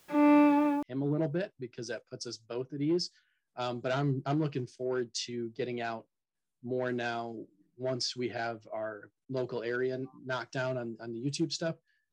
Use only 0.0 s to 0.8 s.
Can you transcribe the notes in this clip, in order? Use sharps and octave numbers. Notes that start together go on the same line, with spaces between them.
D4